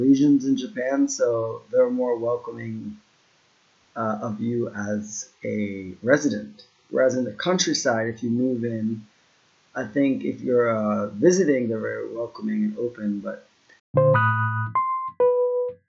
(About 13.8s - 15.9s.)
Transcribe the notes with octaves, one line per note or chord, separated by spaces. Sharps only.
A#2 D3 C5
A2 B5 D#6 F#6
C6
B4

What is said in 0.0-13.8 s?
regions in Japan, so they're more welcoming uh, of you as a resident. Whereas in the countryside, if you move in, I think if you're uh, visiting, they're very welcoming and open. But